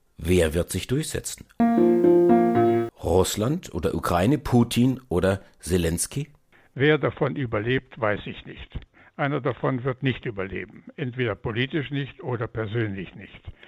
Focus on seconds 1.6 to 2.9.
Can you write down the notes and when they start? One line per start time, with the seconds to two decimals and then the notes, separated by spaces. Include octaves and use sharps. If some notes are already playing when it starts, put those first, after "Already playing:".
Already playing: A#3
1.77 F3
2.04 F3
2.29 A#3
2.55 A#2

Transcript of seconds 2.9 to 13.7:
Russland oder Ukraine, Putin oder Zelensky? Wer davon überlebt, weiß ich nicht. Einer davon wird nicht überleben, entweder politisch nicht oder persönlich nicht.